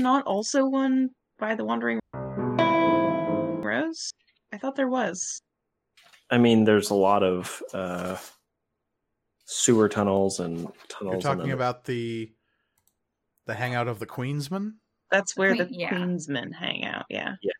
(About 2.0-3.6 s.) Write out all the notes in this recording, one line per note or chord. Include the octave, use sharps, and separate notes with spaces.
C2
B2 G#3
G#1 E4
G#2 E3 A3 C4
G#1
G#2 E3 A3 C4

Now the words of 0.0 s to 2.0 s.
not also one by the Wandering